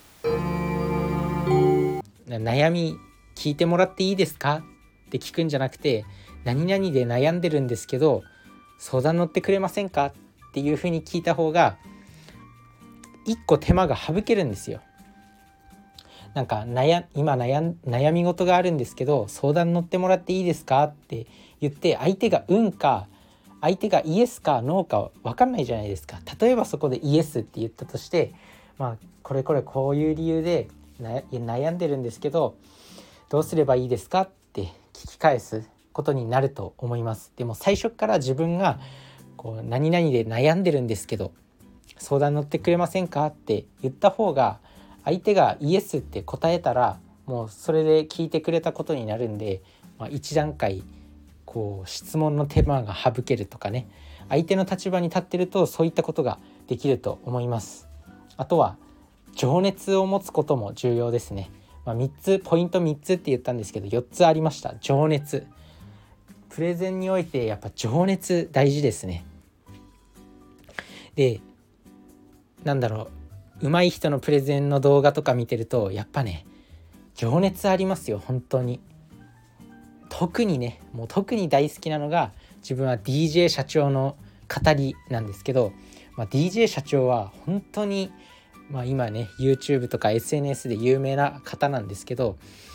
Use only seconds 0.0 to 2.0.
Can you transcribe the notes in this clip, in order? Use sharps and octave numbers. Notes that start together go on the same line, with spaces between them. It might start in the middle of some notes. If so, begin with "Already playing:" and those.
D2 F3 A#4 D7
D7
D3 F#4 G5